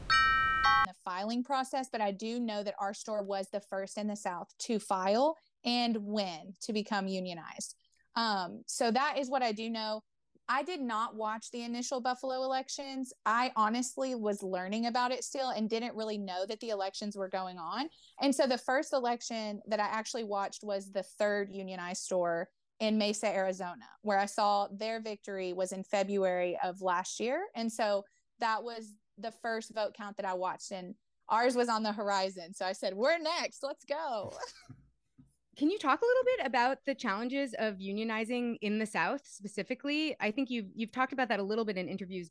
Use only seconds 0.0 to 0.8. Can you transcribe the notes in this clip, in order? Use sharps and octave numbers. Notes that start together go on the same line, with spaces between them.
E6 G6 A#6 D7 F#7
G#5 C#6 E6 G6 B6